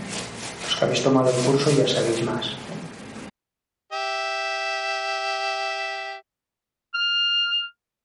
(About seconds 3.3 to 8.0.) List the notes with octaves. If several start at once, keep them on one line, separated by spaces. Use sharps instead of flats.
G4 E5
F6